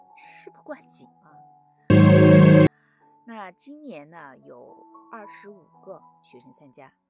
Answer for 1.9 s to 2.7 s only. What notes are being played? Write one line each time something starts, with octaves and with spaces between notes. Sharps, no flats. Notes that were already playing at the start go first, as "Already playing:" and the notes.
Already playing: G#2 D#3 F#3 C5 C#5
C5